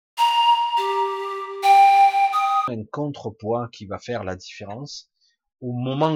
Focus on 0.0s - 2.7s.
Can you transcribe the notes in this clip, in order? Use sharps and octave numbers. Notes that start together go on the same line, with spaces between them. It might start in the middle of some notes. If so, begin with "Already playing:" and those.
A#5
G4
G5
D#6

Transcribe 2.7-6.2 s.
un contrepoids qui va faire la différence au moment